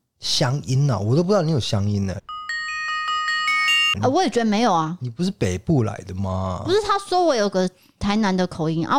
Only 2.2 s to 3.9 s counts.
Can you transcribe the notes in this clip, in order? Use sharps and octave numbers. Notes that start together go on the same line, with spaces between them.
D#6
A#6
D#7
D#6
D#6
A#6
C#7
F7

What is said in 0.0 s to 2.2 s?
乡音啊，我都不知道你有乡音呢。